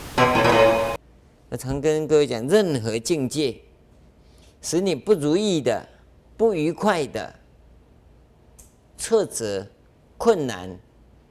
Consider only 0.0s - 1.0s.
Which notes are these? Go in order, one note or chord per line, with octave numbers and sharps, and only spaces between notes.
B2
A2
A#2
A2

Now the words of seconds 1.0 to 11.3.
我常跟各位讲，任何境界使你不如意的、不愉快的、挫折、困难，